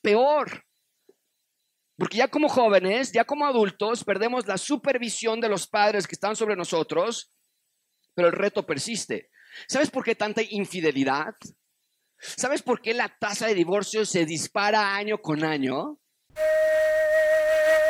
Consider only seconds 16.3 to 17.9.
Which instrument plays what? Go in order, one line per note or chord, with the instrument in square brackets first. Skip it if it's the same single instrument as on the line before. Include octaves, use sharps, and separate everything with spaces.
[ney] D#5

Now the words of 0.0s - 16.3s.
peor. Porque ya como jóvenes, ya como adultos, perdemos la supervisión de los padres que están sobre nosotros, pero el reto persiste. ¿Sabes por qué tanta infidelidad? ¿Sabes por qué la tasa de divorcio se dispara año con año?